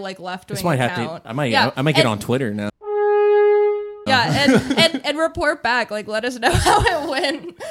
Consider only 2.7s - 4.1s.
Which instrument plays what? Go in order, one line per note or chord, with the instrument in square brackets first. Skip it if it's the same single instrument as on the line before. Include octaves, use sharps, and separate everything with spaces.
[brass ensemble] G#4